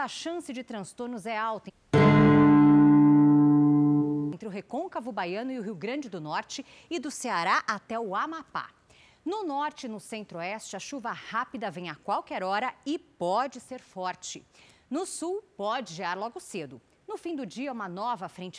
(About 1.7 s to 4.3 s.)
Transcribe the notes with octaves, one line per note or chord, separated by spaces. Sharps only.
D3 G#3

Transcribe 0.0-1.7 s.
a chance de transtornos é alta